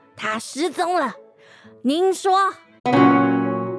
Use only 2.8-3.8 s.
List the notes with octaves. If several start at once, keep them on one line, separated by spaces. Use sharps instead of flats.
B3
A#2 F#3 C#4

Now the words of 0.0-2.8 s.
她失踪了。您说